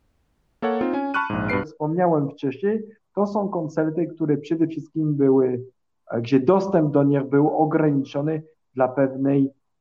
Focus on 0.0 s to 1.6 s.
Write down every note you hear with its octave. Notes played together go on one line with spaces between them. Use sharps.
A#3 A4 C#5 F#5
C4 D#4 F4
C#4 G#5
A5 B5 C#6 F6 F#6 D#7
A#1 G#2
G2 B2 B4 C7 D7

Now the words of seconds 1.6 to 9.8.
wspomniałem wcześniej, to są koncerty, które przede wszystkim były, e, gdzie dostęp do nich był ograniczony dla pewnej